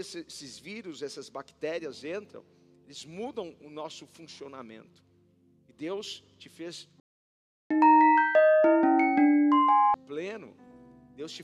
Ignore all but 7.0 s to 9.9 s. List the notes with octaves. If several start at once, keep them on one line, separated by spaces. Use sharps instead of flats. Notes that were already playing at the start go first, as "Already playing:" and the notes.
D#4
A#5
B6
G6
D#5
E4
C#4
C#7
D4
C6
G#5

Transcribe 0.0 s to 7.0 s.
esses vírus, essas bactérias entram, eles mudam o nosso funcionamento. E Deus te fez